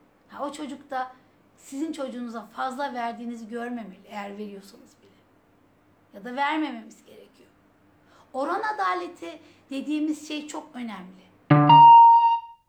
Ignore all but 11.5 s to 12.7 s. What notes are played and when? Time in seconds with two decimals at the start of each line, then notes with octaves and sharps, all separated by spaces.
11.51 D3
11.69 A#5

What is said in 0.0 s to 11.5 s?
Ha, o çocuk da sizin çocuğunuza fazla verdiğinizi görmemeli eğer veriyorsanız bile. Ya da vermememiz gerekiyor. Oran adaleti dediğimiz şey çok önemli.